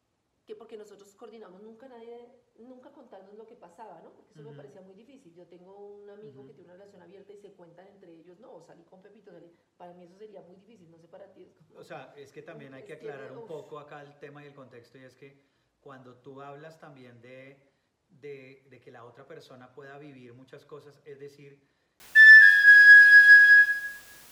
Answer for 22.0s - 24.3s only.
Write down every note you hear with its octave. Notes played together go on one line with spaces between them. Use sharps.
A6
G#6
G#6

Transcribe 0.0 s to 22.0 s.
que porque nosotros coordinamos nunca nadie, nunca contarnos lo que pasaba, ¿no? Porque eso me parecía muy difícil. Yo tengo un amigo que tiene una relación abierta y se cuentan entre ellos, no, salí con Pepito, salí. Para mí eso sería muy difícil, no sé para ti. o sea, es que también hay que aclarar un poco acá el tema y el contexto y es que cuando tú hablas también de, de, de que la otra persona pueda vivir muchas cosas, es decir,